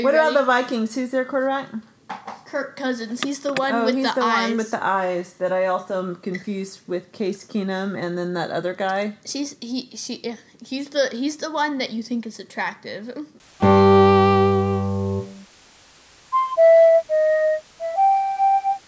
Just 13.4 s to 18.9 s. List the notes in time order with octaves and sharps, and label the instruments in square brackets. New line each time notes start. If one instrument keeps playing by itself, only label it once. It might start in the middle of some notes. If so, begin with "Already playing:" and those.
[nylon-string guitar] G2 [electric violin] G4
[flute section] C6
E5
D#5
E5
G5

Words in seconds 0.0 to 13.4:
What ready? about the Vikings? Who's their quarterback? Kirk Cousins? He's the one oh, with the eyes. he's the, the, eyes. one with the eyes that I also am confused with Case Keenum and then that other guy. She's he she he's the he's the one that you think is attractive.